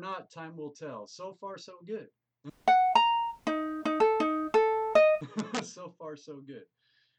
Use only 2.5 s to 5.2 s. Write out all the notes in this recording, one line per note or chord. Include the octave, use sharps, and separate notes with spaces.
F#5
A#5
D#4
D#4
A4
D#4
A4
D#5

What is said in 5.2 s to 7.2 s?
so far, so good.